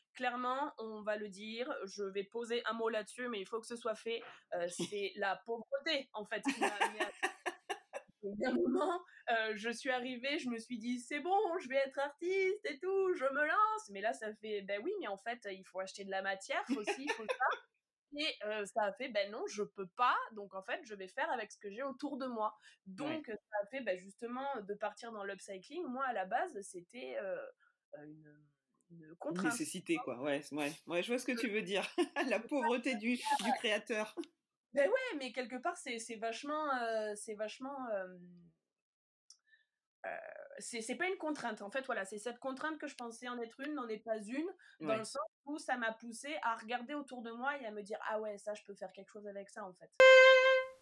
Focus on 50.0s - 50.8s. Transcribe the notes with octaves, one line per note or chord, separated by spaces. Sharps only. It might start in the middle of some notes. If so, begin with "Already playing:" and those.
Already playing: C5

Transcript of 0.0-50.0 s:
Clairement, on va le dire, je vais poser un mot là-dessus, mais il faut que ce soit fait. c'est la pauvreté en fait qui m'a amené à un moment, euh, je suis arrivée, je me suis dit, c'est bon, je vais être artiste et tout, je me lance. Mais là, ça fait, ben oui, mais en fait, il faut acheter de la matière aussi, il faut ça. Et euh, ça a fait, ben non, je peux pas. Donc en fait, je vais faire avec ce que j'ai autour de moi. Donc ça a fait ben, justement de partir dans l'upcycling. Moi, à la base, c'était euh, une, une contrainte. Nécessité, quoi. Ouais, ouais, ouais, je vois ce que tu veux dire. la pauvreté du, du créateur. Ben ouais, mais quelque part, c'est vachement. Euh, c'est vachement. Euh, euh, c'est pas une contrainte. En fait, voilà, c'est cette contrainte que je pensais en être une, n'en est pas une, dans le sens où ça m'a poussé à regarder autour de moi et à me dire ah ouais, ça, je peux faire quelque chose avec ça, en fait.